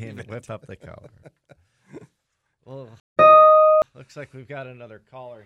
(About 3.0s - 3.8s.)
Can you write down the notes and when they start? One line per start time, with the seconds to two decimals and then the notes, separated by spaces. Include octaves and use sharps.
3.19 D#5